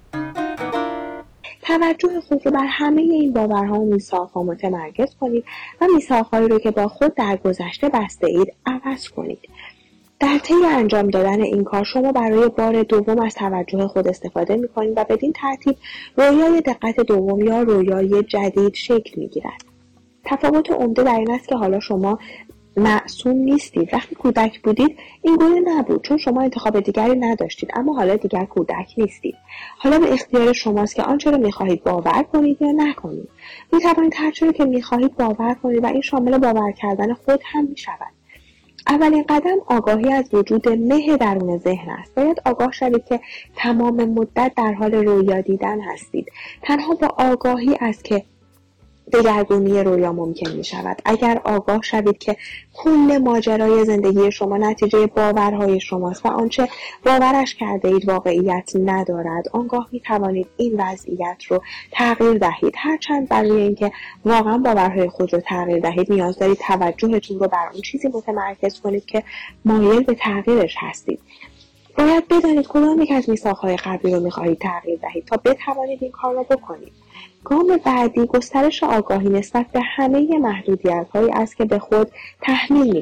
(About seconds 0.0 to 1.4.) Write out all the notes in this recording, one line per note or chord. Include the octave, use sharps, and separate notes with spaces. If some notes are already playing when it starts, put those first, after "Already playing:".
C#3 D#4
D#4 F4 F#4
A#2 E3 A#3 B3 D#4
D4 E4 F4 A#4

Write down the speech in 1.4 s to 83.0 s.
توجه خود رو بر همه این باورها و متمرکز کنید و میثاقهایی رو که با خود در گذشته بسته اید عوض کنید در طی انجام دادن این کار شما برای بار دوم از توجه خود استفاده می کنید و بدین ترتیب رویای دقت دوم یا رویای جدید شکل می گیرد. تفاوت عمده در این است که حالا شما معصوم نیستید. وقتی کودک بودید این گونه نبود چون شما انتخاب دیگری نداشتید اما حالا دیگر کودک نیستید. حالا به اختیار شماست که آنچه را می‌خواهید باور کنید یا نکنید. می‌توانید هرچه را که می‌خواهید باور کنید و این شامل باور کردن خود هم می‌شود. اولین قدم آگاهی از وجود مه درون ذهن است. باید آگاه شوید که تمام مدت در حال رویا دیدن هستید. تنها با آگاهی است که دگرگونی رویا ممکن می شود اگر آگاه شوید که کل ماجرای زندگی شما نتیجه باورهای شماست و آنچه باورش کرده اید واقعیت ندارد آنگاه می توانید این وضعیت رو تغییر دهید. هرچند برای اینکه واقعا باورهای خود رو تغییر دهید نیاز دارید توجهتون رو بر اون چیزی متمرکز کنید که مایل به تغییرش هستید. باید بدانید کدام یک از میثاقهای قبلی رو می‌خواهید تغییر دهید تا بتوانید این کار را بکنید. گام بعدی گسترش آگاهی نسبت به همه محدودیت هایی است که به خود تحمیل می